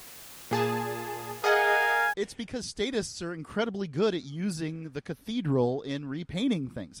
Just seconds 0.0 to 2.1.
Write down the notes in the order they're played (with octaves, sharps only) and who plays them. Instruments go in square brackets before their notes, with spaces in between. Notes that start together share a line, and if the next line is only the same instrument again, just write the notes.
[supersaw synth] A#2 G#4 A5
[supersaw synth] G#4 D#5 F#5 [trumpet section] A#4 F5 G#5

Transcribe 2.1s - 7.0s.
It's because statists are incredibly good at using the cathedral in repainting things.